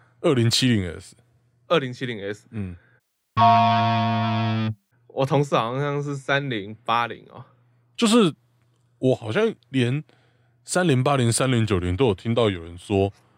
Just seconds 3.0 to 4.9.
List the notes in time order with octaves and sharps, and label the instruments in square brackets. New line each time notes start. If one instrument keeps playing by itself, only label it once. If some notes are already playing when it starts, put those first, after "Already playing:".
[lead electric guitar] A2 [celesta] F5 A#5 C#6